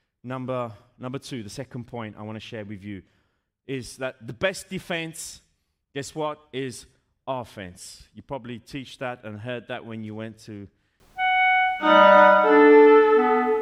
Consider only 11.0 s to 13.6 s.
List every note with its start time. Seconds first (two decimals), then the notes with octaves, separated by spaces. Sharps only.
11.18 F#5
11.81 G3 D#4 F#5
12.44 D4 A4
13.16 B3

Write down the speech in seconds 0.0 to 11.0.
Number, number two, the second point I want to share with you is that the best defense, guess what, is offense. You probably teach that and heard that when you went to